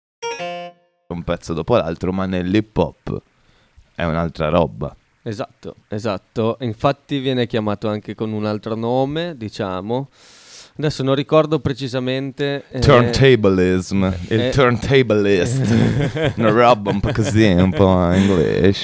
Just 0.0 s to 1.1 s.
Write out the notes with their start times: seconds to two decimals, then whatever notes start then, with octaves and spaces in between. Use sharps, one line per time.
0.23 A#4
0.31 C#4
0.39 F3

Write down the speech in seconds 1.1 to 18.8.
un pezzo dopo l'altro, ma nell'hip hop è un'altra roba. Esatto, esatto. Infatti viene chiamato anche con un altro nome, diciamo. Adesso non ricordo precisamente. eh, Turntablism, il eh, turntablist, una roba un po' così, un po' English.